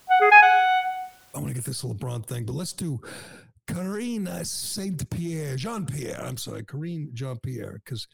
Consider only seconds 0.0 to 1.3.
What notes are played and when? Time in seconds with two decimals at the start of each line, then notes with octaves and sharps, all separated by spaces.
0.10 F#5
0.20 G#4
0.31 G#5
0.42 F#5